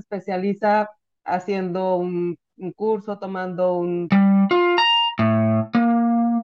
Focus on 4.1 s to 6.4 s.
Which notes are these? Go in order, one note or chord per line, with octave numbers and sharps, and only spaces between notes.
G3
F4
A#5
A2
A#3